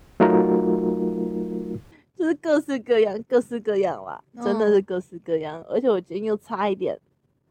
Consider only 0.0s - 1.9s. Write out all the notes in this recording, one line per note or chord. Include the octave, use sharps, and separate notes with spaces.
F#3 A3 D#4 F4 F#4 A#4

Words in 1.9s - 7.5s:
就是各式各样，各式各样啦，真的是各式各样。而且我今天又差一点